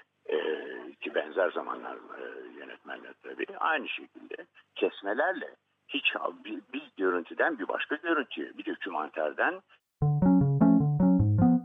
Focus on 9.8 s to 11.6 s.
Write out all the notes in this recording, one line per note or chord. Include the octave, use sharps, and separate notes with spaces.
D3
F#3 C#4
C#3
F3 A3 C#4
D3
F#3 C#4
G#2
F3 B3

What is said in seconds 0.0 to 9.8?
e, ki benzer zamanlar e, yönetmenler tabii aynı şekilde kesmelerle hiç bir, bir görüntüden bir başka görüntüye bir dokümanterden